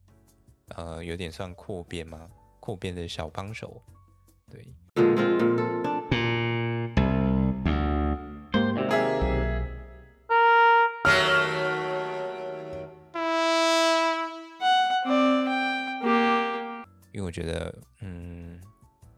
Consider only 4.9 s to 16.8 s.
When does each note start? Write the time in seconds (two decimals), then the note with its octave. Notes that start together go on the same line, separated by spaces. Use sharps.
4.96 A#2 D3 F3 G#3
5.17 G#3 C4 F4
5.39 A#2
5.58 A4
5.84 D4
6.11 A#2
6.97 C2
7.66 D2
8.54 G#2 G#3 A#3 G4 C5
8.76 D#2 C3 F#4 D5
8.89 A#3 G#4 E5
9.21 B1
10.30 A#4
11.05 D#2 F#3 A3 F6
13.16 E4
14.62 F#5
15.04 C4 D5
15.48 G5
16.02 A#3 G4